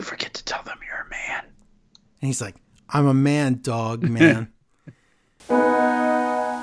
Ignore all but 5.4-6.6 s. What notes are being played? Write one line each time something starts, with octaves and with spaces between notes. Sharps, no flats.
B3 D#4 D#5 F#5 G#5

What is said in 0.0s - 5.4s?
forget to tell them you're a man. And he's like, I'm a man, dog, man.